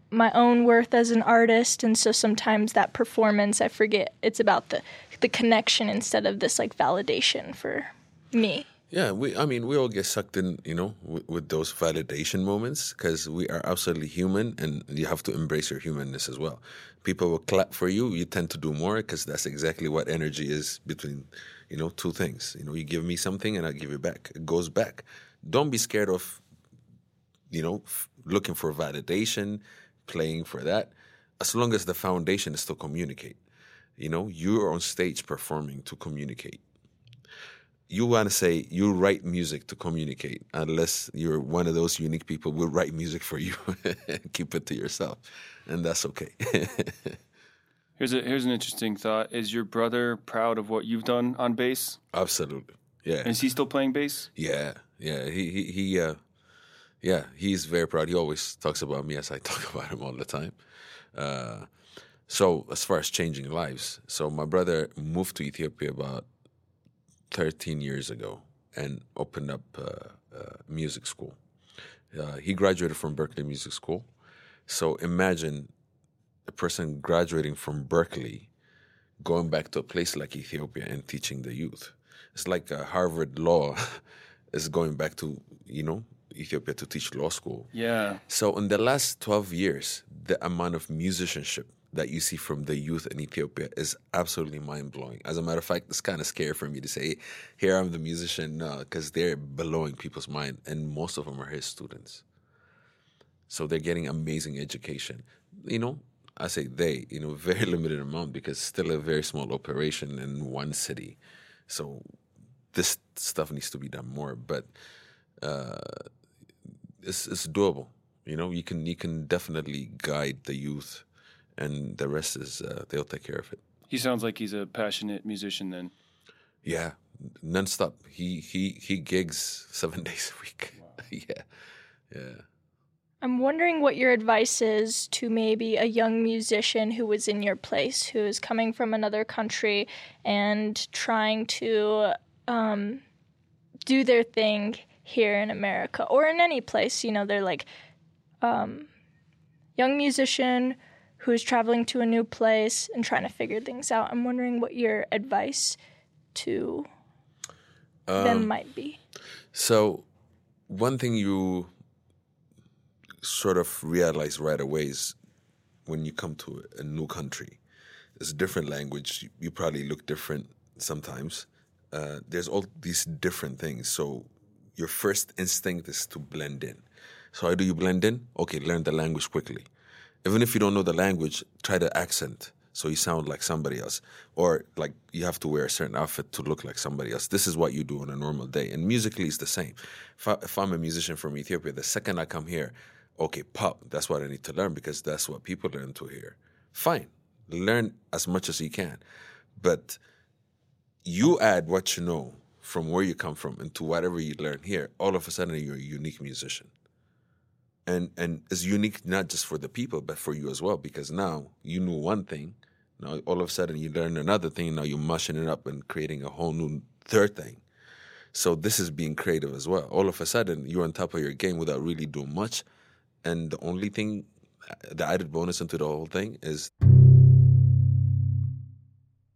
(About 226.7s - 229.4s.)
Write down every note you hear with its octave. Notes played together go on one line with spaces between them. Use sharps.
G2 C3